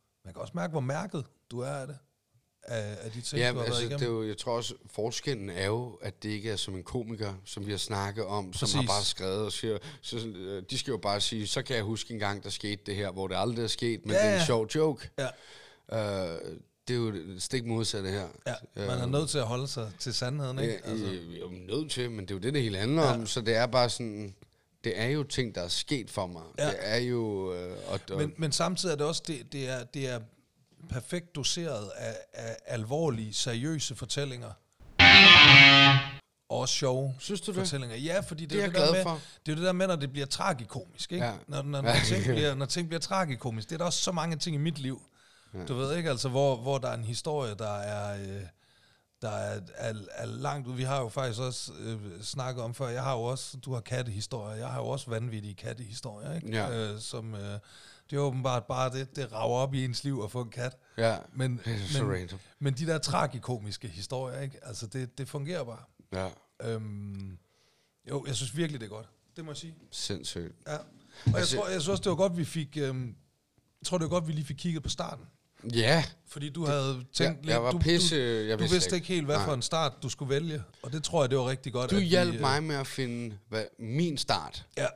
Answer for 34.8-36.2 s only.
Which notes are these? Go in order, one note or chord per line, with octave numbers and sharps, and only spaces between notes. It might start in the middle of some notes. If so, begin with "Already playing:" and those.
F2
G3
F3
D3
C#3